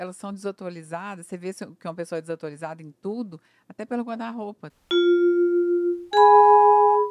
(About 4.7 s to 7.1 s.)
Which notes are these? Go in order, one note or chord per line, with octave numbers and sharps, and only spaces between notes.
F4
G#4 G#5 B5